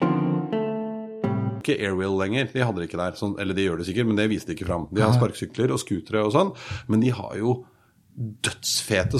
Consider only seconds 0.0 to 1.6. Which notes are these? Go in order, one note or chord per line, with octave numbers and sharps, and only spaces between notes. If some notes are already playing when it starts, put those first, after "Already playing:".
D3 D#3 F3 B3 C4
A3
A2 C3 G3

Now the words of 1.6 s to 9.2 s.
ikke Airwheel lenger. De hadde det ikke der. Sånn, eller de gjør det sikkert, men det viste de ikke fram. De har sparkesykler og scootere og sånn, men de har jo dødsfete